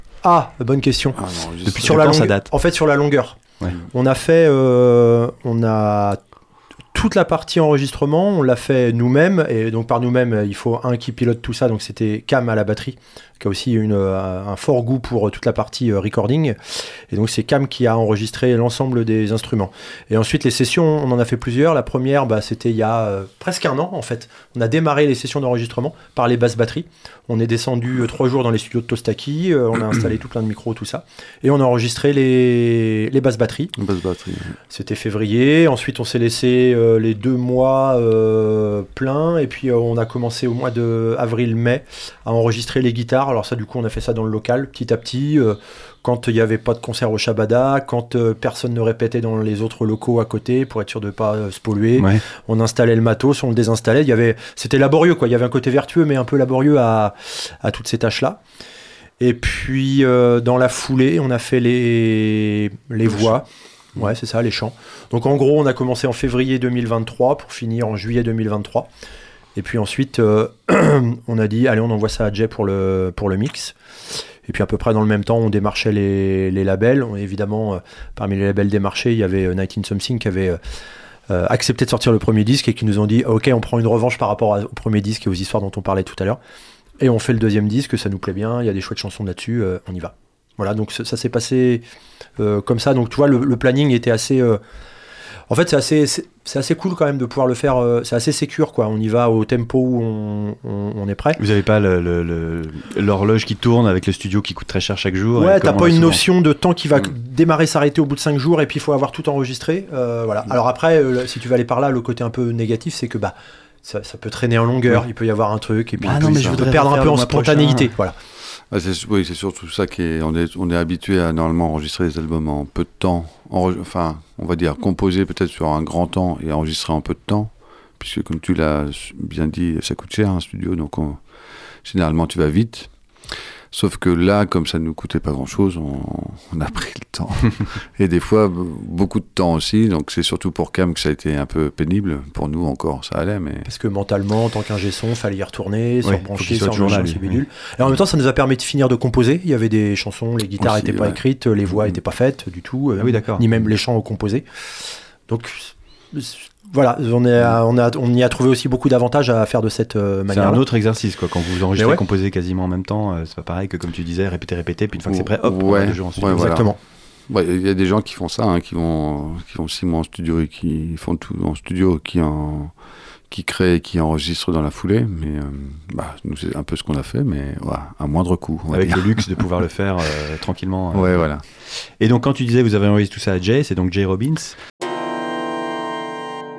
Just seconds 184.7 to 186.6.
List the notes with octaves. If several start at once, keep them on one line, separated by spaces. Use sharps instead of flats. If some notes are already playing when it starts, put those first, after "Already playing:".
B2 D3 E3 F3 G5 A#5 C6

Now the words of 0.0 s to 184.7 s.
Ah, bonne question. Ah non, Depuis sur la quand ça longue- date? En fait, sur la longueur. Ouais. On a fait, euh, on a toute la partie enregistrement, on l'a fait nous-mêmes et donc par nous-mêmes, il faut un qui pilote tout ça. Donc c'était Cam à la batterie, qui a aussi une, euh, un fort goût pour toute la partie euh, recording. Et donc c'est Cam qui a enregistré l'ensemble des instruments. Et ensuite les sessions, on en a fait plusieurs. La première, bah, c'était il y a euh, presque un an en fait. On a démarré les sessions d'enregistrement par les basses batteries. On est descendu euh, trois jours dans les studios de Tostaki. euh, on a installé tout plein de micros, tout ça. Et on a enregistré les, les basses batteries. Basse batterie. C'était février. Ensuite, on s'est laissé euh, les deux mois euh, pleins. Et puis, euh, on a commencé au mois de avril-mai à enregistrer les guitares. Alors, ça, du coup, on a fait ça dans le local, petit à petit. euh, quand il n'y avait pas de concert au Shabada, quand euh, personne ne répétait dans les autres locaux à côté pour être sûr de ne pas euh, se polluer, Ouais. on installait le matos, on le désinstallait. Il y avait, c'était laborieux, quoi. Il y avait un côté vertueux, mais un peu laborieux à, à toutes ces tâches-là. Et puis, dans la foulée, on a fait les, les voix. Ouais, c'est ça, les chants. Donc, en gros, on a commencé en février 2023 pour finir en juillet 2023. Et puis ensuite, euh, on a dit, allez, on envoie ça à Jay pour le, pour le mix. Et puis à peu près dans le même temps, on démarchait les, les labels. Évidemment, euh, parmi les labels démarchés, il y avait euh, 19 Something qui avait euh, euh, accepté de sortir le premier disque et qui nous ont dit, ok, on prend une revanche par rapport au premier disque et aux histoires dont on parlait tout à l'heure. Et on fait le deuxième disque, ça nous plaît bien, il y a des chouettes chansons là-dessus, euh, on y va. Voilà, donc ça, s'est passé euh, comme ça. Donc tu vois, le planning était assez... en fait, c'est assez, c'est c'est assez cool quand même de pouvoir le faire. euh, c'est assez sécure, quoi. On y va au tempo où on, on- on est prêt. Vous avez pas le- le- le- l'horloge qui tourne avec le studio qui coûte très cher chaque jour et Ouais, t'as comme on pas une souvent. notion de temps qui va Mm. démarrer, s'arrêter au bout de 5 jours et puis il faut avoir tout enregistré. euh, voilà. Alors après, euh, si tu vas aller par là, le côté un peu négatif, c'est que bah ça, ça peut traîner en longueur, il peut y avoir un truc et puis Ah non, mais je peut voudrais perdre un refaire peu le en mois prochain. spontanéité. Voilà. Ah, oui, c'est surtout ça qui est. On est, on est habitué à normalement enregistrer les albums en peu de temps. Enfin, on va dire composer peut-être sur un grand temps et enregistrer en peu de temps. Puisque, comme tu l'as bien dit, ça coûte cher un studio. Donc, on- généralement, tu vas vite. Sauf que là, comme ça ne nous coûtait pas grand-chose, on, on a pris le temps. et des fois, beaucoup de temps aussi. Donc, c'est surtout pour Cam que ça a été un peu pénible. Pour nous, encore, ça allait. Mais Parce que mentalement, en tant qu'ingé son, fallait y retourner, se rebrancher, se c'est bidule. Et en même temps, ça nous a permis de finir de composer. Il y avait des chansons, les guitares n'étaient pas ouais. écrites, les voix n'étaient pas faites du tout, euh, Ah oui, d'accord. ni même les chants composés. Donc voilà, on, est à- on, a, on y a trouvé aussi beaucoup d'avantages à faire de cette euh, C'est manière. un autre exercice quoi. Quand vous enregistrez ouais. et composez quasiment en même temps, euh, c'est pas pareil que comme tu disais, répéter, répéter, puis une fois que c'est Oh, prêt, hop, on ouais, va le jeu en studio. ouais, voilà. Exactement. Ouais, il y a des gens qui font ça, hein, qui vont qui vont six mois en studio et qui font tout en studio, qui en qui créent et qui enregistrent dans la foulée. Mais euh, bah, nous c'est un peu ce qu'on a fait, mais voilà, à moindre coût. on Avec dire. le luxe de pouvoir le faire euh, tranquillement. euh. Ouais, voilà. Et donc quand tu disais vous avez enregistré tout ça à Jay, c'est donc Jay Robbins,